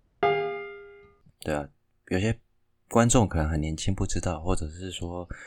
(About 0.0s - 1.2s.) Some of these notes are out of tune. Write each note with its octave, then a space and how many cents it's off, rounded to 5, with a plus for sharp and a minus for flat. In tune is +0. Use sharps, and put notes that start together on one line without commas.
G#4 -45 F5 +5